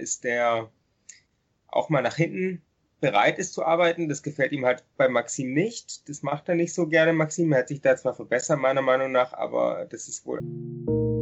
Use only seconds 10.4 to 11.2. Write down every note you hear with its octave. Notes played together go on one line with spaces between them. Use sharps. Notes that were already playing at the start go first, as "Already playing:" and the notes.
Already playing: C3 D#3 A#3 F4
C2 A#2 A3 D#4 A#4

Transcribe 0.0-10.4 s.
ist, der auch mal nach hinten bereit ist zu arbeiten. Das gefällt ihm halt bei Maxim nicht. Das macht er nicht so gerne, Maxim. Er hat sich da zwar verbessert, meiner Meinung nach, aber das ist wohl